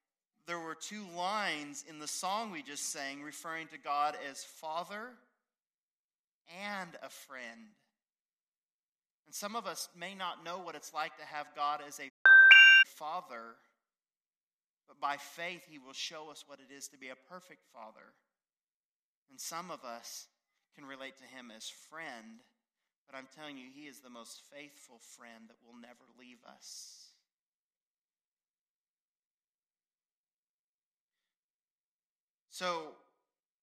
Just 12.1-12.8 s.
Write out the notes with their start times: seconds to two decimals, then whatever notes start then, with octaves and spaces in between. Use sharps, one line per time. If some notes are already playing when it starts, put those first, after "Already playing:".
12.26 G6
12.51 D7 F7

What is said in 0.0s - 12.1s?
there were two lines in the song we just sang referring to God as Father and a friend. And some of us may not know what it's like to have God as a